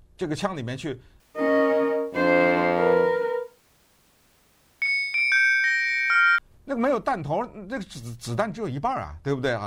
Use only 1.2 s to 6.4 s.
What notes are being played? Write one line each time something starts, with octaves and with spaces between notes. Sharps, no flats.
C#4 A#4 D#5
F2 D4 C5
A#4 B4
C#7
D7
G6
A#6
F6